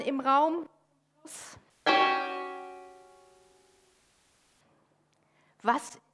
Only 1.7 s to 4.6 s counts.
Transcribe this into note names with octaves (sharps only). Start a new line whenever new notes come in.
C#4 F#4 G4 G5 G#5